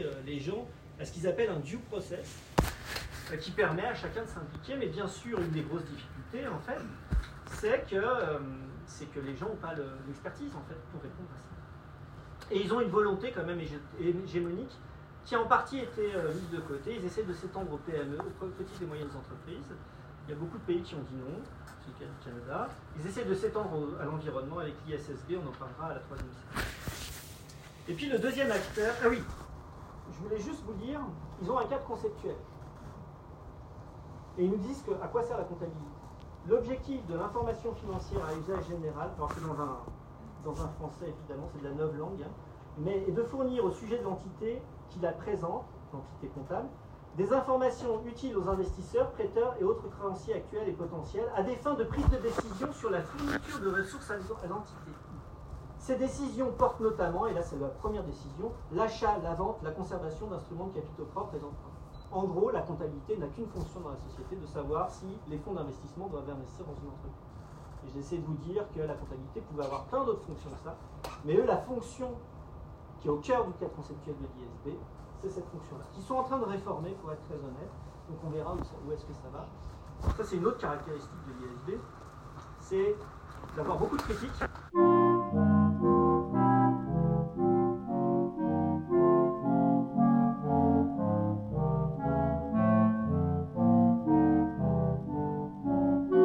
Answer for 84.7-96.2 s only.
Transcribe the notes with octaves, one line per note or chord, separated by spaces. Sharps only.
B2 G3 A#3 D4 F4
F#2 D#3 G#3
D#2 D#3 G3 C4 F4
B2 G3 C4 E4
C#2 C#3 E3
A#2 G3 C4 F4
C#3 F#3 A#3 C#4 F4
F#2 D#3 F#3 A#3 D#4
D3 F3 A3 C4 F4
C3 F3 A#3 C#4
D3 G3 A#3 C#4
F2 D3 F#3 A#3 C#4
G#2 F3 G#3
C2 C3 D#3
D#2 C#3 E3 A3 C#4
A2 F3 A3
F2 D3 F3
A2 F3 A#3
D#2 D3 G3 A#3 D#4
E2 C3 E3 G3
G2 D3 G3 B3 D4
C2 A#2 F#3 A3 C#4
F3 A#3 D4 F#4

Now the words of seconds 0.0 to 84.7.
euh, les gens à ce qu'ils appellent un due process, euh, qui permet à chacun de s'impliquer. Mais bien sûr, une des grosses difficultés, en fait, c'est que, euh, c'est que les gens n'ont pas l'expertise, en fait, pour répondre à ça. Et ils ont une volonté quand même hégémonique qui en partie été euh, mise de côté. Ils essaient de s'étendre aux PME, aux petites et moyennes entreprises. Il y a beaucoup de pays qui ont dit non, c'est le Canada. Ils essaient de s'étendre à l'environnement avec l'ISSB, on en parlera à la troisième série. Et puis le deuxième acteur, ah oui, je voulais juste vous dire, ils ont un cadre conceptuel. Et ils nous disent que, à quoi sert la comptabilité? L'objectif de l'information financière à usage général, alors c'est dans un, dans un français évidemment, c'est de la neuve langue, hein, mais est de fournir au sujet de l'entité qui la présente, l'entité comptable, des informations utiles aux investisseurs, prêteurs et autres créanciers actuels et potentiels à des fins de prise de décision sur la fourniture de ressources à l'entité. Ces décisions portent notamment, et là c'est la première décision, l'achat, la vente, la conservation d'instruments de capitaux propres et d'emprunts. En gros, la comptabilité n'a qu'une fonction dans la société, de savoir si les fonds d'investissement doivent investir dans une entreprise. Et j'essaie de vous dire que la comptabilité pouvait avoir plein d'autres fonctions que ça, mais eux, la fonction qui est au cœur du cadre conceptuel de l'ISB, c'est cette fonction-là, Ils sont en train de réformer, pour être très honnête, donc on verra où, est-ce que ça va. Ça, c'est une autre caractéristique de l'ISB, c'est d'avoir beaucoup de critiques,